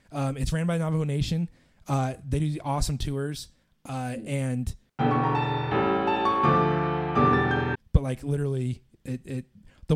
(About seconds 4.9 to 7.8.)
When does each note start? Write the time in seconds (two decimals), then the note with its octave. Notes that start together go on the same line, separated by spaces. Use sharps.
4.99 E1 E2 D3 G5
5.11 C#6
5.23 A#5
5.35 A5
5.71 A1 A2 G3
6.07 A5
6.25 C#6
6.43 D2 D3 F3 A3 D6
7.15 E1 E2 D3 G3 D6
7.33 A6
7.51 G6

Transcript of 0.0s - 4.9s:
um, it's ran by the Navajo Nation. Uh, they do awesome tours, uh, and